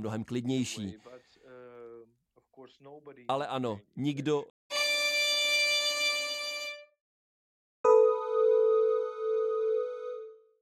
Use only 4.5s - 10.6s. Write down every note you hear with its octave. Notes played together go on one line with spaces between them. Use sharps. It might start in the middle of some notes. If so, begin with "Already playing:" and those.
D5 D6
A4 B4 D#6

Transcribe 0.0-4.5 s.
mnohem klidnější. Ale ano, nikdo